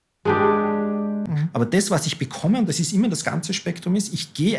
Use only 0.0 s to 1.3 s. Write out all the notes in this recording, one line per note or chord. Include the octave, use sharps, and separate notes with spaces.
G#3 D4 G4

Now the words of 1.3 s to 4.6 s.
Mhm. Aber das, was ich bekomme, und das ist immer das ganze Spektrum ist, ich gehe